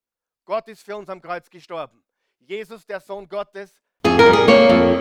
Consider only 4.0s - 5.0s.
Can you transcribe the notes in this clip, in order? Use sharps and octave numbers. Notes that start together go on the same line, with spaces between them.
F2 G#4
A#4
G3
G#4
A#3 C#5
F2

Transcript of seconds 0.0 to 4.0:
Gott ist für uns am Kreuz gestorben. Jesus, der Sohn Gottes,